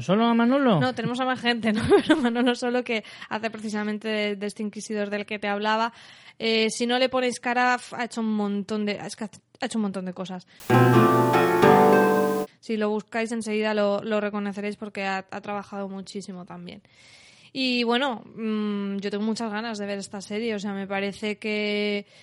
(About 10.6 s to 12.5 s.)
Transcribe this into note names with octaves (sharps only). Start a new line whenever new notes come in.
B2 F3 C4
F3 A3 D4
F3 C#4 F#4 A4
G2 D3 B3 D#4
C5